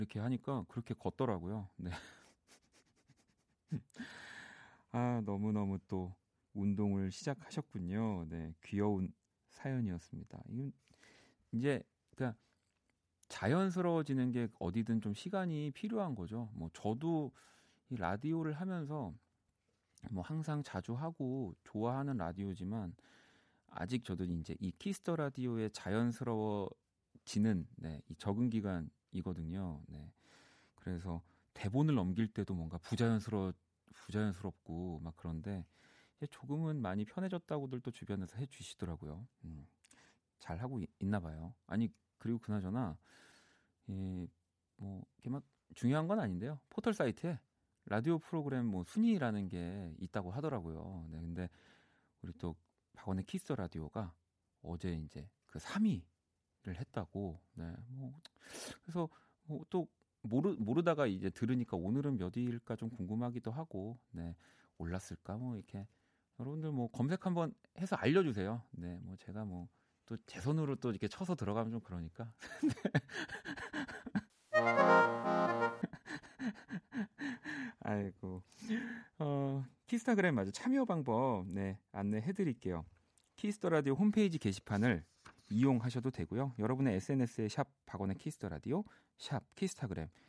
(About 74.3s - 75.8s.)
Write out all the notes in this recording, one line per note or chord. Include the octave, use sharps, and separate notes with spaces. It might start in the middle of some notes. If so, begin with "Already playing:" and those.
A#2 D#5
F5
F3 G#3 C4 C#5
A#4
A#2
F3 G#3 C4
A#2 F4
A#4